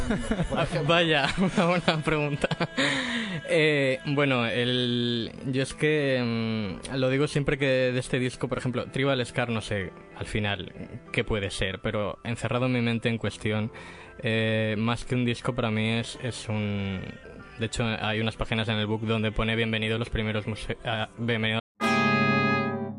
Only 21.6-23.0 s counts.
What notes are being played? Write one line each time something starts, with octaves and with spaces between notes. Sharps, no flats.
G#2 C#3 A3 A#3 C#4 E4 G4 G#4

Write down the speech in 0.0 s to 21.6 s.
mi mente? Por ejemplo. Vaya, una buena pregunta. Eh, bueno, el, yo es que mm, lo digo siempre que de este disco, por ejemplo, Tribal Scar, no sé al final qué puede ser, pero encerrado en mi mente en cuestión, eh, más que un disco para mí es, es un... De hecho, hay unas páginas en el book donde pone bienvenido, los primeros muse- bienvenido